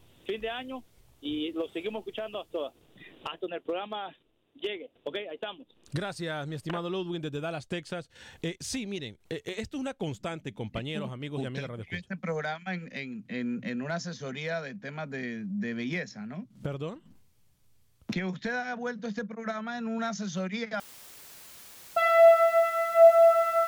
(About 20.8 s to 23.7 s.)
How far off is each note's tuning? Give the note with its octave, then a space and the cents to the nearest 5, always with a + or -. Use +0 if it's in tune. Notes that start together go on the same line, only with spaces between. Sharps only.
E5 +20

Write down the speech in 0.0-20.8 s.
fin de año y lo seguimos escuchando hasta, hasta en el programa llegue. Ok, ahí estamos. Gracias, mi estimado Ludwig desde Dallas, Texas. Eh, sí, miren, eh, eh, esto es una constante, compañeros, amigos y amigas de Este programa en, en, en, una asesoría de temas de, de belleza, ¿no? ¿Perdón? Que usted ha vuelto este programa en una asesoría.